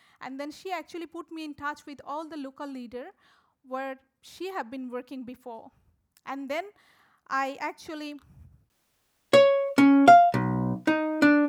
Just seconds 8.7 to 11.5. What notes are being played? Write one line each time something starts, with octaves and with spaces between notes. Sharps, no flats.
C#5
C#4
F5
B1
D#4
D4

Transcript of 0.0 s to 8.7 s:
And then she actually put me in touch with all the local leader where she have been working before. And then I actually